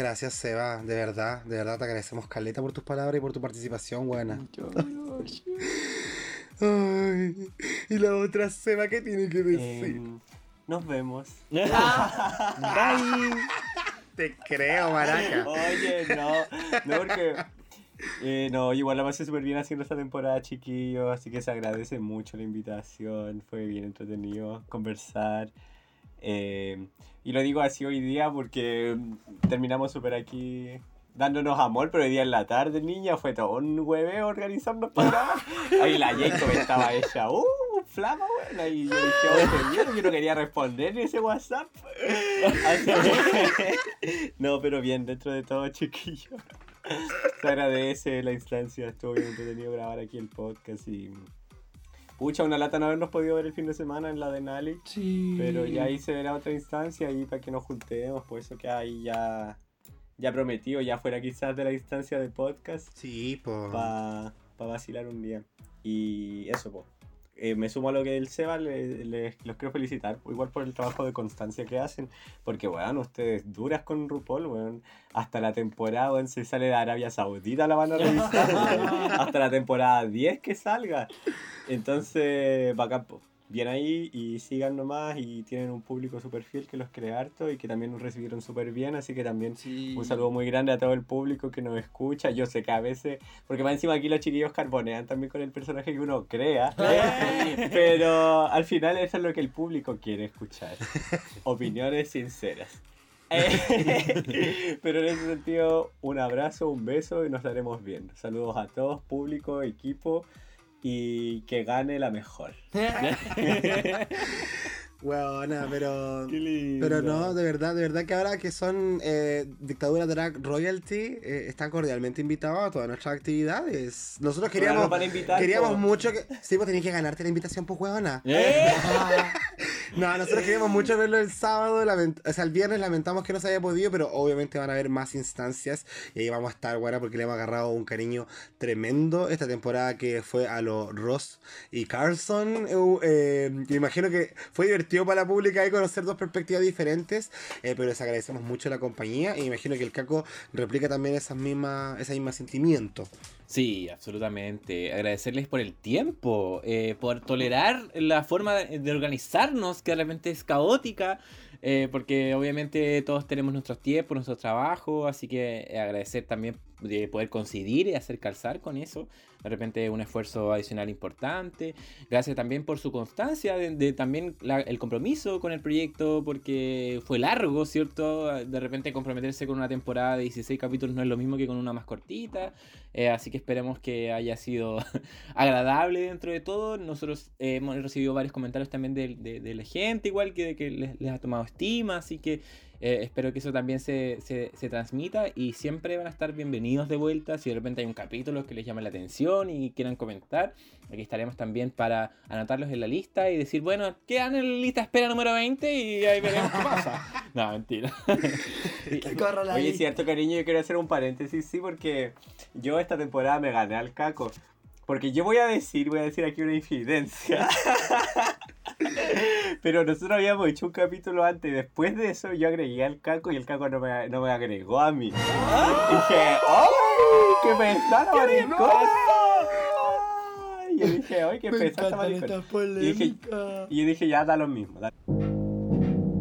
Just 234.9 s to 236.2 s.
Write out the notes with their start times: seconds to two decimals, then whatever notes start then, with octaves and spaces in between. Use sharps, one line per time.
235.08 G#1 G#2 D#3
235.69 G1 F#2 D#3 F#3 B3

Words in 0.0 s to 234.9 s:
gracias, Seba. De verdad, de verdad te agradecemos, Caleta, por tus palabras y por tu participación, buena. Ay, y la otra Seba, ¿qué tiene que decir? Em, nos vemos. Bye. Te creo, maraca. Oye, no, no porque... eh, no, igual la pasé súper bien haciendo esta temporada, chiquillos, así que se agradece mucho la invitación, fue bien entretenido conversar. eh, y lo digo así hoy día porque terminamos súper aquí dándonos amor, pero hoy día en la tarde, niña, fue todo un hueveo organizarnos para. Ahí la Jacob estaba ella, uh, flama, buena, y yo dije, oh, qué bien, yo no quería responder ese WhatsApp. Así que- no, pero bien, dentro de todo, chiquillo. Se agradece la instancia, estuvo bien entretenido grabar aquí el podcast y... Pucha, una lata no habernos podido ver el fin de semana en la de Nali. Sí. Pero ya ahí se verá otra instancia ahí para que nos juntemos, por eso que ahí ya, ya prometido, ya fuera quizás de la instancia de podcast, Sí, po. para vacilar un día. Y eso, pues. Me sumo a lo que del Seba, le- los quiero felicitar, igual por el trabajo de constancia que hacen, porque, weón, ustedes duras con RuPaul, weón, hasta la temporada, weón, se sale de Arabia Saudita, la van a revisar, weón, hasta la temporada 10 que salga. Entonces, bacán, po. Bien ahí y sigan nomás y tienen un público súper fiel que los cree harto y que también nos recibieron súper bien, así que también Sí. un saludo muy grande a todo el público que nos escucha. Yo sé que a veces, porque más encima aquí los chiquillos carbonean también con el personaje que uno crea, pero al final eso es lo que el público quiere escuchar. Opiniones sinceras. Pero en ese sentido, un abrazo, un beso y nos daremos bien. Saludos a todos, público, equipo y que gane la mejor. Weona, pero. Pero no, de verdad, de verdad que ahora que son eh, Dictadura Drag Royalty, eh, están cordialmente invitados a todas nuestras actividades. Nosotros queríamos, invitar, queríamos mucho que. Sí, pues tenías que ganarte la invitación, pues huevona. Eh. No, nosotros queríamos mucho verlo el sábado, o sea, el viernes lamentamos que no se haya podido, pero obviamente van a haber más instancias y ahí vamos a estar, buena, porque le hemos agarrado un cariño tremendo esta temporada que fue a los Ross y Carlson. Eh, eh, yo imagino que fue divertido para la pública ahí conocer dos perspectivas diferentes, eh, pero les agradecemos mucho la compañía y imagino que el Caco replica también esas mismas, ese mismo sentimiento. Sí, absolutamente. Agradecerles por el tiempo, eh, por tolerar la forma de, organizarnos, que de repente es caótica, eh, porque obviamente todos tenemos nuestros tiempos, nuestro trabajo, así que eh, agradecer también de poder coincidir y hacer calzar con eso. De repente un esfuerzo adicional importante. Gracias también por su constancia, de, de también la- el compromiso con el proyecto, porque fue largo, ¿cierto? De repente comprometerse con una temporada de 16 capítulos no es lo mismo que con una más cortita. Eh, así que esperemos que haya sido agradable dentro de todo. Nosotros eh, hemos recibido varios comentarios también de, de- de la gente, igual que, que les, les ha tomado estima, así que eh, espero que eso también se, se, se transmita y siempre van a estar bienvenidos de vuelta. Si de repente hay un capítulo que les llame la atención y quieran comentar, aquí estaremos también para anotarlos en la lista y decir, bueno, quedan en la lista espera número 20 y ahí veremos qué pasa. No, mentira. Córrala Oye, cierto, cariño, yo quiero hacer un paréntesis, sí, porque yo esta temporada me gané al caco. Porque yo voy a decir, voy a decir aquí una infidencia. Pero nosotros habíamos hecho un capítulo antes después de eso yo agregué al caco y el caco no me, no me agregó a mí. Dije, ¡ay! ¡Qué pesada, maricona! Y yo dije, ¡ay, qué pesada maricona! estas Y dije, y yo dije, ya da lo mismo, da